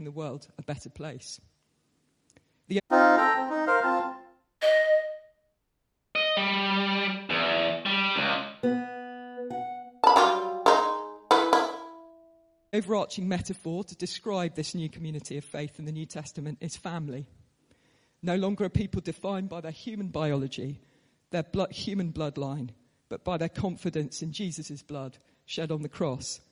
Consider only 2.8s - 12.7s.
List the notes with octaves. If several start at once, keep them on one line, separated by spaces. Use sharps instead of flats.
C4 D#4 F4
A4 G5 A#5
C4
D#4
A#4 C5 F5
C4 F4 A5
D#5
D#5
G3
E2
G3
C#2
B3
F#5
A5 B5
F#3 G3 F4
G#3 D#4
E3 B4
E4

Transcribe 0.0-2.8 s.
the world a better place. The